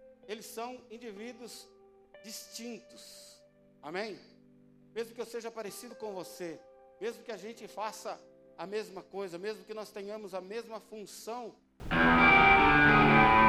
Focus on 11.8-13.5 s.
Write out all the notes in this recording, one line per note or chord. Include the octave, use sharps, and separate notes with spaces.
E2
G4 A#4
D3
D2 G#4
A2